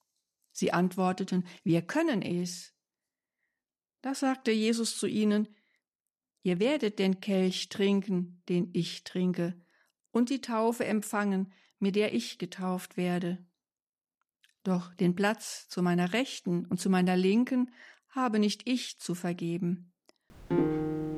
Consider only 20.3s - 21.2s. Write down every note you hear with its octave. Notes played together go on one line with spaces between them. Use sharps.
F3
D#3